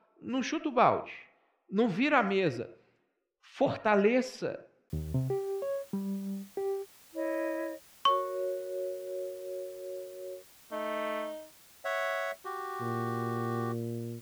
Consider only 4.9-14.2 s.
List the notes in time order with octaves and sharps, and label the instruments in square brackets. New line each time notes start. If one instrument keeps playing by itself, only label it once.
[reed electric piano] D#2
C3
G4
C#5
G3
G4
[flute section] E4 C#5 D#5
[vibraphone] F#4 A#4 C#5 [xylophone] C#6
[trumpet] A3 [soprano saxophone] D#4
[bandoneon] C#5 E5 F#5
F#4 G4
[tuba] A#2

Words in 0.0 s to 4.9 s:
não chuta o balde, não vira a mesa, fortaleça